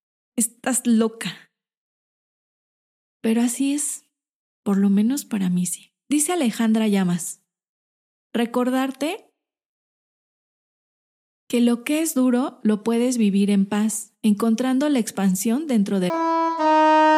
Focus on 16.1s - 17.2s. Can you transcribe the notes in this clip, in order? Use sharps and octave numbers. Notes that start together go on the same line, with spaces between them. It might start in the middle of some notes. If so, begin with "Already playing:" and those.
Already playing: E4
D#4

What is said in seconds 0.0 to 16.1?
estás loca. Pero así es, por lo menos para mí sí. Dice Alejandra Llamas, recordarte que lo que es duro lo puedes vivir en paz, encontrando la expansión dentro de